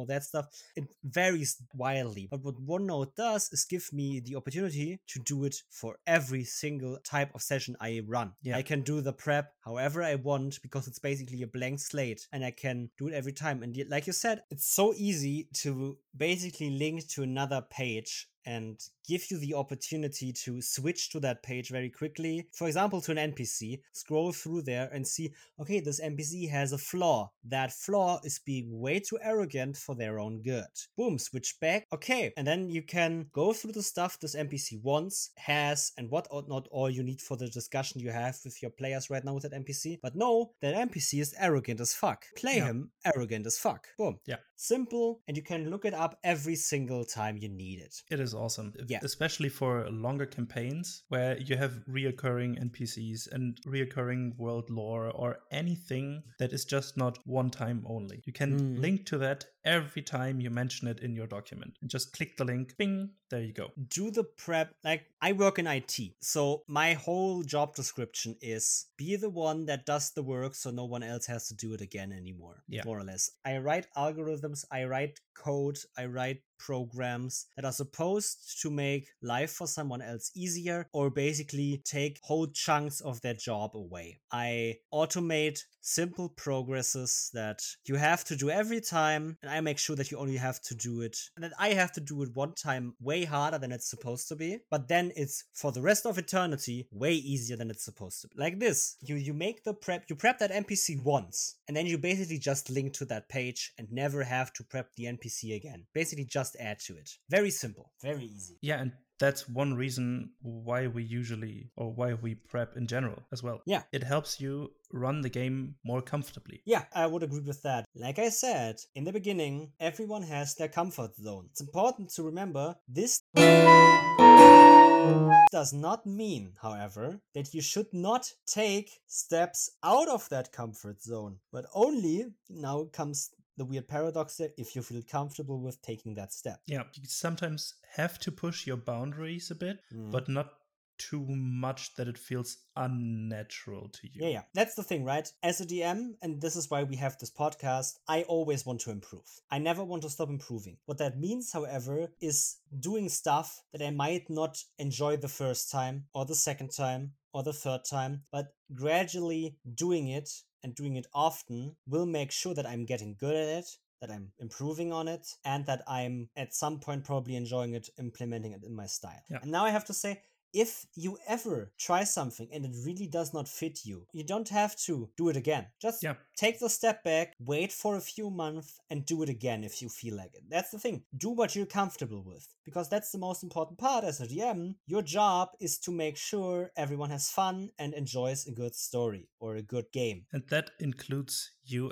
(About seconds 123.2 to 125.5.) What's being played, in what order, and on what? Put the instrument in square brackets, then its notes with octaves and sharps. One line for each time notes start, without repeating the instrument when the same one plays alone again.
[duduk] E3 [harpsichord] D4 F4 E5
[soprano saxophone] B5
[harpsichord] E2 [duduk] A4 [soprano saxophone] A#5
[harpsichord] E3 C#5 [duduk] D4
[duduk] D#3
[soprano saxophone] G#5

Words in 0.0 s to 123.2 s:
that stuff. It varies wildly. But what OneNote does is give me the opportunity to do it for every single type of session I run. Yeah. I can do the prep however I want because it's basically a blank slate and I can do it every time. And like you said, it's so easy to basically link to another page and give you the opportunity to switch to that page very quickly. For example, to an NPC, scroll through there and see, okay, this NPC has a flaw. That flaw is being way too arrogant for their own good. Boom, switch back. Okay, and then you can go through the stuff this NPC wants, has, and what or not all you need for the discussion you have with your players right now with that NPC. But no, that NPC is arrogant as fuck. Play Yeah. him arrogant as fuck. Boom. Yeah. Simple, and you can look it up every single time you need it. It is awesome. Yeah. Especially for longer campaigns where you have reoccurring NPCs and reoccurring world lore or anything that is just not one time only. You can Mm. link to that every time you mention it in your document. And just click the link, bing, there you go. do the prep like i work in it so my whole job description is be the one that does the work so no one else has to do it again anymore Yeah. more or less i write algorithms i write code i write programs that are supposed to make life for someone else easier or basically take whole chunks of their job away i automate simple progresses that you have to do every time and i make sure that you only have to do it and that i have to do it one time way harder than it's supposed to be but then it's for the rest of eternity way easier than it's supposed to be. Like this you you make the prep you prep that npc once and then you basically just link to that page and never have to prep the npc again. Basically just add to it. Very simple. Very easy. Yeah, and that's one reason why we usually or why we prep in general as well. Yeah. It helps you run the game more comfortably. Yeah, I would agree with that. Like I said, in the beginning, everyone has their comfort zone. It's important to remember this